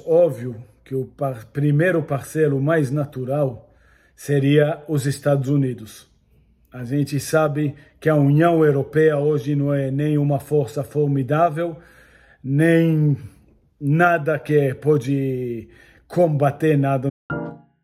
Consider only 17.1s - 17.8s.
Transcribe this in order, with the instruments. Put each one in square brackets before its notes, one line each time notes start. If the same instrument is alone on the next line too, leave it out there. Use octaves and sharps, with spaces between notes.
[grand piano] C#3 E3 A#3 D4 F6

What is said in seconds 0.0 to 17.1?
óbvio que o par primeiro parceiro mais natural seria os Estados Unidos. A gente sabe que a União Europeia hoje não é nem uma força formidável, nem nada que pode combater nada